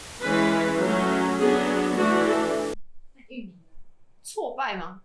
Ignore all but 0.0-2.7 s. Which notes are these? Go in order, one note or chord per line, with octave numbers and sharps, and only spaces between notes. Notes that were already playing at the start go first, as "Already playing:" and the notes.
E3 G#3 C#4 B4
F#3 A3 C#4
F#3 B3 D4 G#4
E3 A3 D4 F#4
A4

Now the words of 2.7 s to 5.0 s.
那玉米呢？挫败吗？